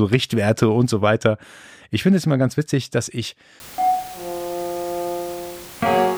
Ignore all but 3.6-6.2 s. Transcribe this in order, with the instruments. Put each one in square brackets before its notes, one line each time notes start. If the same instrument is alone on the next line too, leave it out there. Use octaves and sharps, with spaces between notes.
[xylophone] F#5
[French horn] F3
[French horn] F#3 [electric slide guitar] A#3 G#4 [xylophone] F5